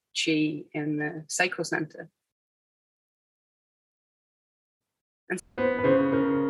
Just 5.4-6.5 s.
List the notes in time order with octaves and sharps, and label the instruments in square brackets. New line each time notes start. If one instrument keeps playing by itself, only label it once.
[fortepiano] B3 [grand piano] C5
[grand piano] B4
[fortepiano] C#3 [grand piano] C5
[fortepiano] C#3 [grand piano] A#4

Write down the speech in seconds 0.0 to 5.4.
chi in the sacral center. And